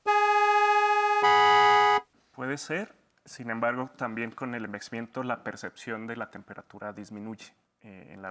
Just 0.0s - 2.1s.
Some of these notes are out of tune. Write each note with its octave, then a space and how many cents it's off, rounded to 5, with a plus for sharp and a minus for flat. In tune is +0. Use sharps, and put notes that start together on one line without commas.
G#4 -5 G#5 +25
G#4 +0 F#5 +0 B5 +0